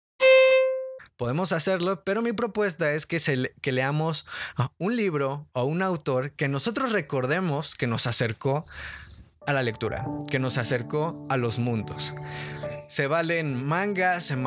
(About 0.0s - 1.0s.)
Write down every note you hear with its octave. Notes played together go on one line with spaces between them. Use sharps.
C5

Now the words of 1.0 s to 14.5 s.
Podemos hacerlo, pero mi propuesta es que, se, que leamos un libro o un autor que nosotros recordemos que nos acercó a la lectura, que nos acercó a los mundos. Se valen mangas,